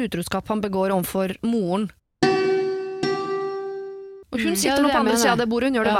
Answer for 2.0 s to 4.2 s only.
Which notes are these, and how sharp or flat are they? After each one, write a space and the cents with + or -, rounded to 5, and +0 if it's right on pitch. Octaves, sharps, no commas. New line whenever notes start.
G4 -45
G4 -5